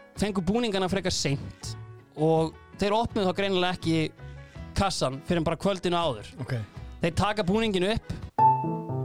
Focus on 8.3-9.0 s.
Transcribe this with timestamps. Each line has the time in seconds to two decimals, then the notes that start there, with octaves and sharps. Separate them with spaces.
8.38 C3 A5
8.64 E3 A3
8.89 C3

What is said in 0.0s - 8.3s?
fengur búningana frekar seint og þeir opnuðu þá greinilega ekki kassan fyrir bara kvöldinu áður. Ok. Þeir taka búninginu upp